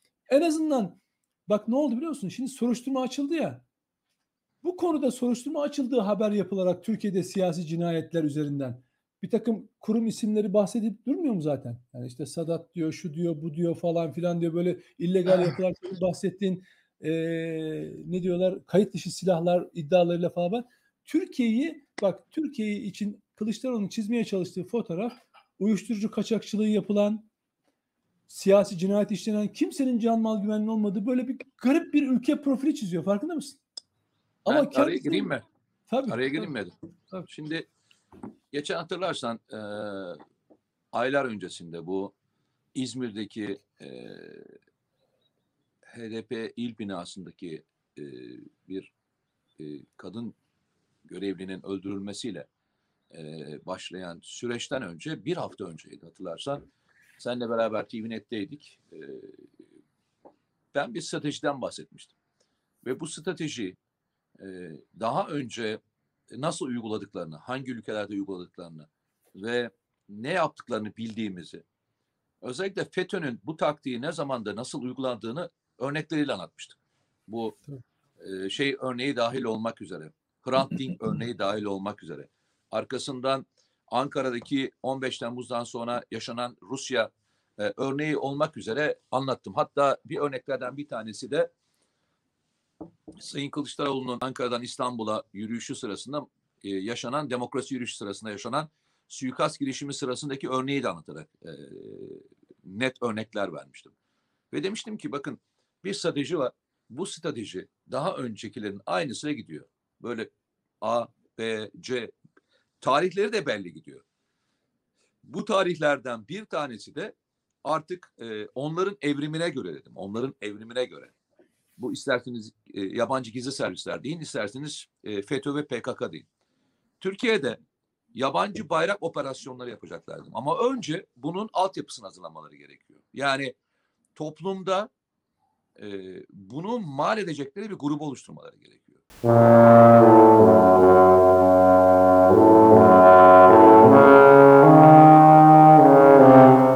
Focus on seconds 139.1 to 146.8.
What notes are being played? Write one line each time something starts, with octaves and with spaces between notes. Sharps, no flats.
A#2
A2
F#2
F#2
F#2
A2
F#2
A2
C#3
D#3
C#3
C3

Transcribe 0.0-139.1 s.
En azından bak ne oldu biliyor musun? Şimdi soruşturma açıldı ya. Bu konuda soruşturma açıldığı haber yapılarak Türkiye'de siyasi cinayetler üzerinden bir takım kurum isimleri bahsedip durmuyor mu zaten? Yani işte Sadat diyor, şu diyor, bu diyor falan filan diyor böyle illegal yapılar bahsettiğin e, ne diyorlar kayıt dışı silahlar iddialarıyla falan. Türkiye'yi bak Türkiye için Kılıçdaroğlu'nun çizmeye çalıştığı fotoğraf uyuşturucu kaçakçılığı yapılan, siyasi cinayet işlenen, kimsenin can mal güvenliği olmadığı böyle bir garip bir ülke profili çiziyor. Farkında mısın? Ben Ama kendisi... araya gireyim mi? Tabii. Araya gireyim mi? Tabii. Şimdi geçen hatırlarsan e, aylar öncesinde bu İzmir'deki e, HDP il binasındaki e, bir e, kadın görevlinin öldürülmesiyle e, başlayan süreçten önce bir hafta önceydi hatırlarsan. Seninle beraber TVNet'teydik. E, ben bir stratejiden bahsetmiştim. Ve bu strateji e, daha önce nasıl uyguladıklarını, hangi ülkelerde uyguladıklarını ve ne yaptıklarını bildiğimizi, özellikle FETÖ'nün bu taktiği ne zamanda nasıl uygulandığını örnekleriyle anlatmıştık. Bu e, şey örneği dahil olmak üzere, Hrant Dink örneği dahil olmak üzere arkasından Ankara'daki 15 Temmuz'dan sonra yaşanan Rusya e, örneği olmak üzere anlattım. Hatta bir örneklerden bir tanesi de Sayın Kılıçdaroğlu'nun Ankara'dan İstanbul'a yürüyüşü sırasında e, yaşanan demokrasi yürüyüşü sırasında yaşanan suikast girişimi sırasındaki örneği de anlatarak e, net örnekler vermiştim. Ve demiştim ki bakın bir strateji var. Bu strateji daha öncekilerin aynısına gidiyor. Böyle A, B, C tarihleri de belli gidiyor. Bu tarihlerden bir tanesi de artık e, onların evrimine göre dedim. Onların evrimine göre. Bu isterseniz e, yabancı gizli servisler deyin, isterseniz e, FETÖ ve PKK deyin. Türkiye'de yabancı bayrak operasyonları yapacaklardı. Ama önce bunun altyapısını hazırlamaları gerekiyor. Yani toplumda e, bunu mal edecekleri bir grubu oluşturmaları gerekiyor.